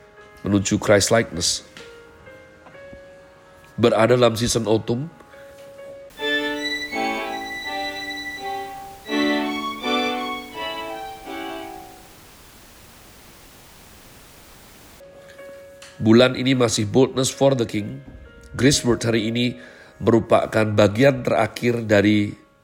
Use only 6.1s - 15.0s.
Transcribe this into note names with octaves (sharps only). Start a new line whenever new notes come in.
D4 A4 A6
B6
A3 C#4 E4 G4 C#7
B6
D4 G4
C#4 G4
A3 D4 F#4 A4 B6
C#6
B3 D4 F#4 A4 D6
C#6
C#4 E4 A4 B5
G5
C#4 E4 G4 F#5